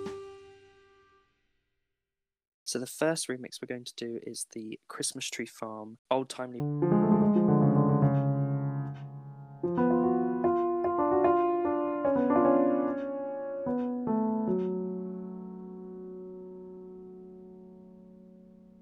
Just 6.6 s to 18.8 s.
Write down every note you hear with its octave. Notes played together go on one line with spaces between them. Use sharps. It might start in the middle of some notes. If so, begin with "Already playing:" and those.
Already playing: D3
F3
G#3
A3
G#3
G#3
F3
D3
C#3
D3
D3
C#3
F3
B3
F4
F#4
F4
F4
D4
F#4
F4
D4
C#4
B3
D4
F4
C#4
B3
A3
F#3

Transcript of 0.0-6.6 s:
So the first remix we're going to do is the Christmas Tree Farm old timely